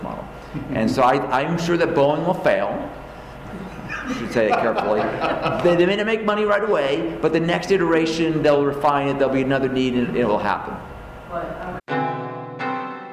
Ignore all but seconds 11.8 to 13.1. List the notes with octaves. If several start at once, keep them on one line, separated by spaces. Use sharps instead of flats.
B2 D3 E3 C4
F#3 G3 B3 C4 A4 C5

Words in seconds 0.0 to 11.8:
model. And so I, I'm sure that Boeing will fail. I should say it carefully. they, they may not make money right away, but the next iteration they'll refine it. There'll be another need, and it will happen. But I